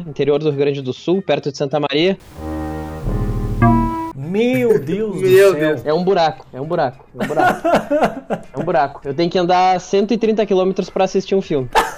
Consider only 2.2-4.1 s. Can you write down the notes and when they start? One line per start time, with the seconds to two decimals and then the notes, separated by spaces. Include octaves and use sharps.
2.34 D#2 D#3
3.04 D#1 G#2 C3
3.62 A#2 E4